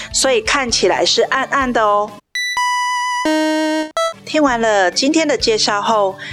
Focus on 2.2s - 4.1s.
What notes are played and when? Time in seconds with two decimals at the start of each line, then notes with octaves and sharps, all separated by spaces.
2.35 B6
2.57 B5
3.25 D#4
3.97 E5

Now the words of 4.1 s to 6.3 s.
听完了今天的介绍后，